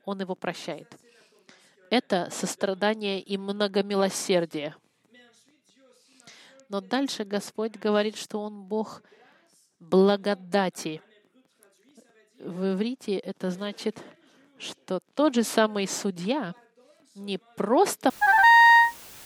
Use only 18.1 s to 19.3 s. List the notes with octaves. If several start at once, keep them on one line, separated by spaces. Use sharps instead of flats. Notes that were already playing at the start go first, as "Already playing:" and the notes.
G#5
G5
A5
G5
A#5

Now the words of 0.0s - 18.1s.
он его прощает. Это сострадание и многомилосердие. Но дальше Господь говорит, что Он Бог благодати. В иврите это значит, что тот же самый судья не просто